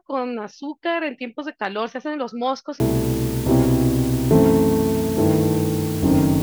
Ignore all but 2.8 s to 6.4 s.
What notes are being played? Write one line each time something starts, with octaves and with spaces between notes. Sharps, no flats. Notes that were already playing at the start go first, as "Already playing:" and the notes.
Already playing: C2 B2 A3 E4 G4
C2 B2 G3 C4 E4
F#2 E3 A3 C4
G2 D#3 A3 E4
F#1 F#2 D#3 A3 C4